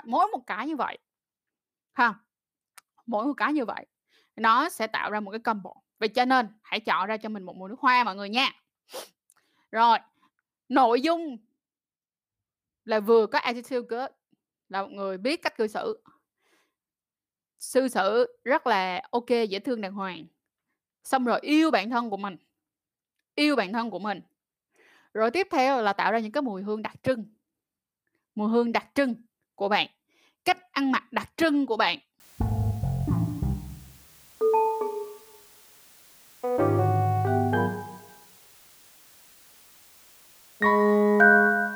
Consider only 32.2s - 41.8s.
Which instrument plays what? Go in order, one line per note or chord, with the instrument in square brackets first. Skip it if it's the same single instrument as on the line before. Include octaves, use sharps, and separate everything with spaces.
[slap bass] D#1 G#1 A3
F1
A2 E3 C#4 D4
D4
C2 D#3 G3
[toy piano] A4
A5
G#4
[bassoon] B3
[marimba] G#2 D#3 D6 [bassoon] C#4 [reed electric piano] D#4 F4 G4
[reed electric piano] D3 [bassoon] F#4
[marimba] B3 E5 G5 [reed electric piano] G4 F#5
[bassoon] A#2 [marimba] F#3 B5 [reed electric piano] G#4 G#5 G6
[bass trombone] G#3 [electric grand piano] B5 C#6 A#6
[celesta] F5 F#6 G6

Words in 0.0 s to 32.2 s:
mỗi một cái như vậy. Ha mỗi một cái như vậy nó sẽ tạo ra một cái combo. Vậy cho nên hãy chọn ra cho mình một mùi nước hoa mọi người nha. Rồi nội dung là vừa có attitude good là một người biết cách cư xử. Sư xử rất là ok dễ thương đàng hoàng. Xong rồi yêu bản thân của mình yêu bản thân của mình. Rồi tiếp theo là tạo ra những cái mùi hương đặc trưng. Mùi hương đặc trưng của bạn. Cách ăn mặc đặc trưng của bạn.